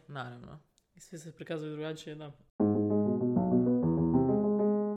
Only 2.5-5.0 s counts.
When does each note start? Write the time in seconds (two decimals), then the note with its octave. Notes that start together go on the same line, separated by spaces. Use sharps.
2.60 G#2
2.75 G#2
2.90 G#3
3.06 B2
3.21 B2
3.36 B1
3.51 B2
3.66 B3
3.82 E2
3.97 E2
4.13 C3
4.28 G#3
4.43 G#3
4.59 G#3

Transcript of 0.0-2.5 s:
naravno. I svi se prikazuju drugačije, da.